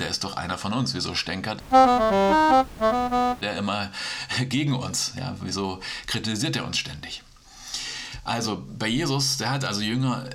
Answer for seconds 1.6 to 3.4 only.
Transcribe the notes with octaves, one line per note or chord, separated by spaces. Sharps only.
C4
B3
A3
G3
D#4
C4
A3
B3
B3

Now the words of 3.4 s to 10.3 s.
der immer gegen uns? Ja, wieso kritisiert er uns ständig? Also bei Jesus, der hat also Jünger